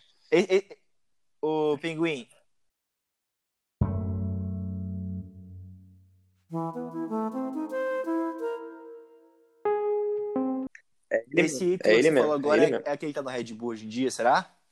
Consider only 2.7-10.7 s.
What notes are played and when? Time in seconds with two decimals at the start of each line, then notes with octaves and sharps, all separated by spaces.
3.81 F#2 A3
6.51 E3
6.74 B3
6.93 E4
7.09 A3
7.33 C4
7.54 D#4
7.71 C5
8.05 E4
8.40 A#4
9.65 G#4
10.36 C4